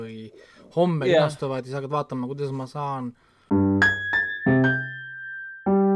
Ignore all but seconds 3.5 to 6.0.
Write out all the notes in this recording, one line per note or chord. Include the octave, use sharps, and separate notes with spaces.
G2
G#6
A6
C3
G6
G3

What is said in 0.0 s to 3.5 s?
või homme yeah. linastuvad ja sa hakkad vaatama, kuidas ma saan